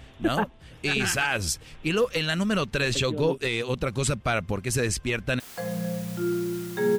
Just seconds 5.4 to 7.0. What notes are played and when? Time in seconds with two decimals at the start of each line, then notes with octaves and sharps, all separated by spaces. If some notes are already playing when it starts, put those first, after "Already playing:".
5.57 A#2 F3 G#3 C5
6.17 F4
6.77 C#3 G3 A#3 G#4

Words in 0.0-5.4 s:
¿no? Y sas. Y luego en la número 3, Choco, eh, otra cosa para por qué se despiertan